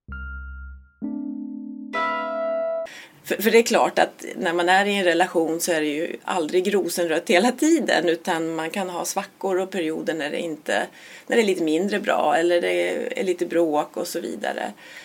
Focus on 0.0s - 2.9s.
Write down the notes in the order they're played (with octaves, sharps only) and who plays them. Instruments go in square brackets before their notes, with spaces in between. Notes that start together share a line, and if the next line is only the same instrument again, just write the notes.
[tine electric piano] C2 F6
A3 C4 D4
[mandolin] B4 E5 F5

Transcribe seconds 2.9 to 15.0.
för, för, det är klart att när man är i en relation så är det ju aldrig rosenrött hela tiden utan man kan ha svackor och perioder när det, inte, när det är lite mindre bra eller det är lite bråk och så vidare.